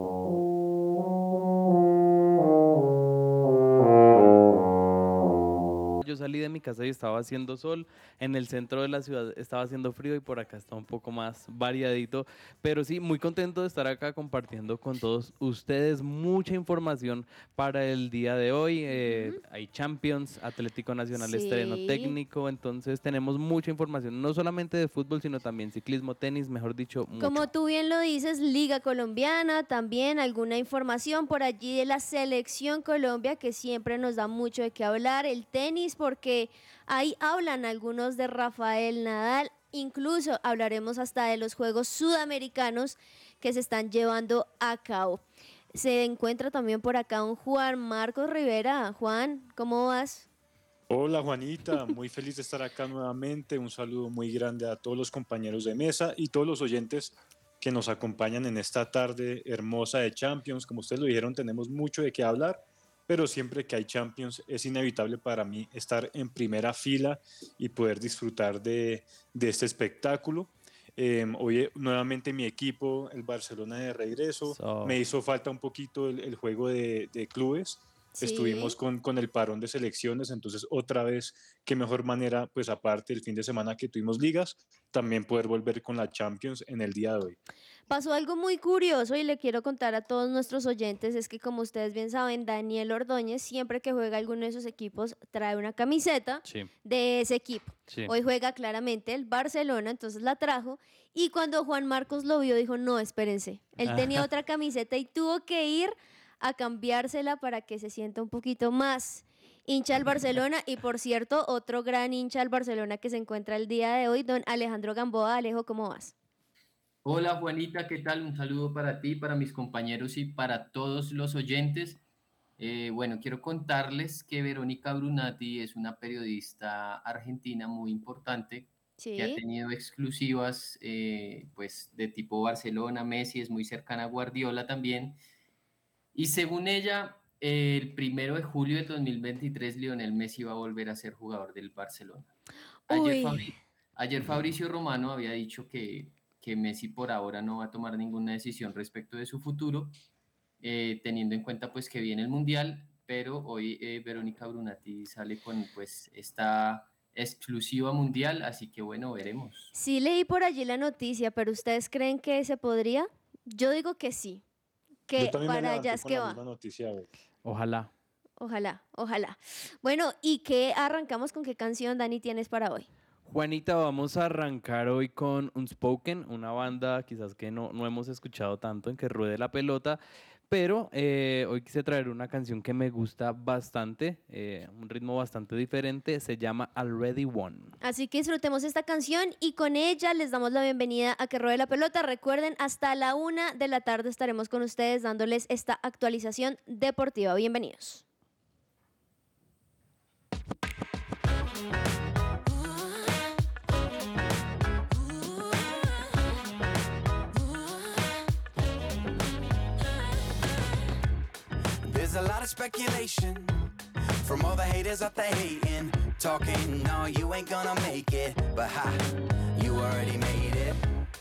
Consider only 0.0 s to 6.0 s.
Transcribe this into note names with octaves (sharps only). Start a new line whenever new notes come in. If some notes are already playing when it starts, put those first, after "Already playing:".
Already playing: F#2
F3
F#3
F#3
F3
D#3
C#3
C3
A#2
G#2
F#2
F2
F2